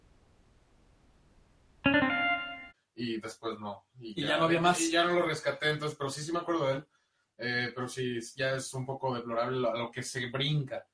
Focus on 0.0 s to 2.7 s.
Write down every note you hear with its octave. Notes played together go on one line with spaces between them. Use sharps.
C#4
D4
C4
F5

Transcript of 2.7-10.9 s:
y después no. Y, ya, no había más. Y ya no lo rescaté, entonces, pero sí, sí me acuerdo de él. Eh, pero sí, ya es un poco deplorable lo, que se brinca.